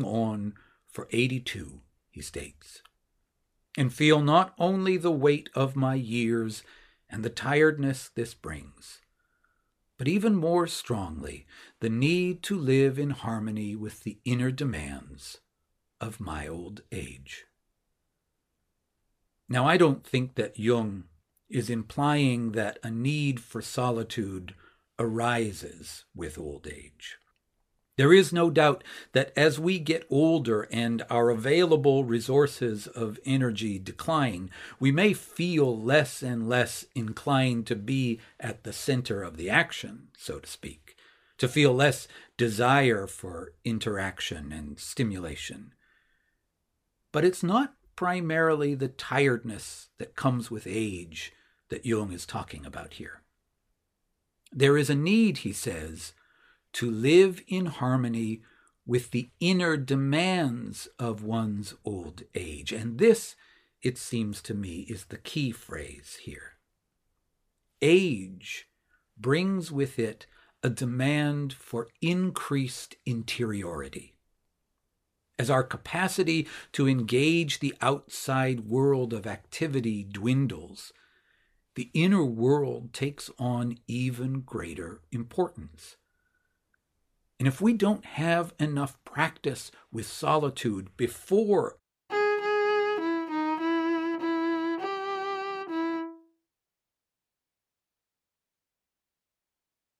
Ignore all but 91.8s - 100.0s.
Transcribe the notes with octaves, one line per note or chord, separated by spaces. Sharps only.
G#4
G#4
E4
D#4
E4
E4
G4
E4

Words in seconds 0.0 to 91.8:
on for 82, he states, and feel not only the weight of my years and the tiredness this brings, but even more strongly the need to live in harmony with the inner demands of my old age. Now, I don't think that Jung is implying that a need for solitude arises with old age. There is no doubt that as we get older and our available resources of energy decline, we may feel less and less inclined to be at the center of the action, so to speak, to feel less desire for interaction and stimulation. But it's not primarily the tiredness that comes with age that Jung is talking about here. There is a need, he says, to live in harmony with the inner demands of one's old age. And this, it seems to me, is the key phrase here. Age brings with it a demand for increased interiority. As our capacity to engage the outside world of activity dwindles, the inner world takes on even greater importance. And if we don't have enough practice with solitude before